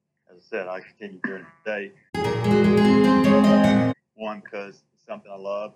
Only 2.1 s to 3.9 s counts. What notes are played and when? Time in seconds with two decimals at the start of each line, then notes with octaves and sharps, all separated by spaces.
2.14 G#4
2.24 A#2 A#4
2.44 G#3
2.51 F#4
2.64 G#3
2.77 G#4
2.85 C4
3.04 C4 C5
3.24 G#3 C#5
3.44 C4 D#5
3.64 A#2 F#5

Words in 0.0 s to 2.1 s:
as I said, I continued during the day.